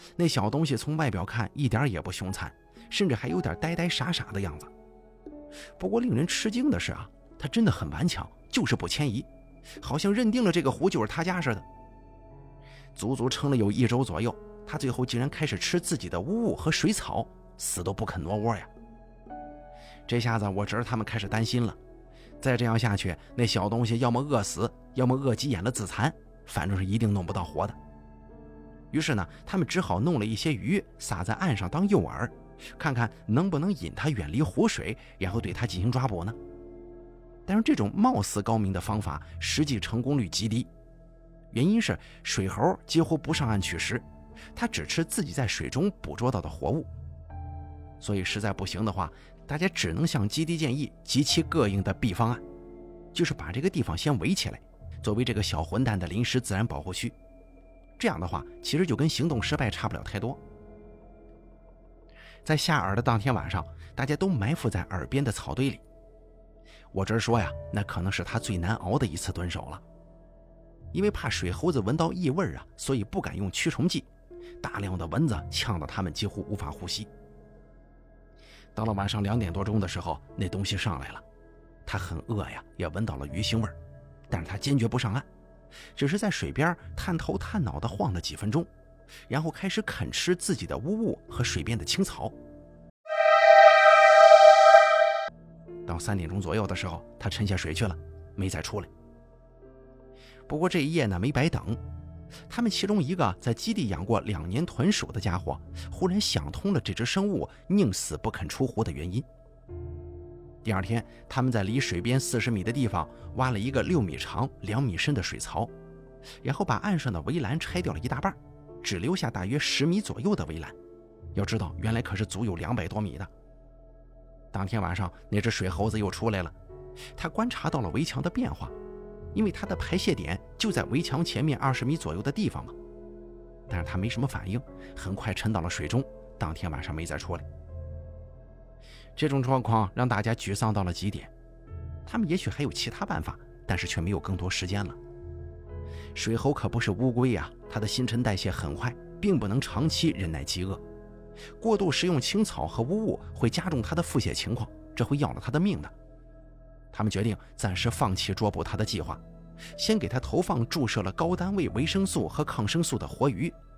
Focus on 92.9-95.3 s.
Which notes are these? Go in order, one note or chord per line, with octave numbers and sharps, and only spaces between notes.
D#5 E5 G5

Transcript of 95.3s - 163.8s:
到三点钟左右的时候，它沉下水去了，没再出来。不过这一夜呢，没白等。他们其中一个在基地养过两年豚鼠的家伙，忽然想通了这只生物宁死不肯出湖的原因。第二天，他们在离水边四十米的地方挖了一个六米长、两米深的水槽，然后把岸上的围栏拆掉了一大半，只留下大约十米左右的围栏。要知道，原来可是足有两百多米的。当天晚上，那只水猴子又出来了，他观察到了围墙的变化。因为它的排泄点就在围墙前面二十米左右的地方嘛，但是它没什么反应，很快沉到了水中。当天晚上没再出来。这种状况让大家沮丧到了极点。他们也许还有其他办法，但是却没有更多时间了。水猴可不是乌龟呀，它的新陈代谢很快，并不能长期忍耐饥饿。过度食用青草和污物会加重它的腹泻情况，这会要了它的命的。他们决定暂时放弃捉捕他的计划，先给他投放注射了高单位维生素和抗生素的活鱼，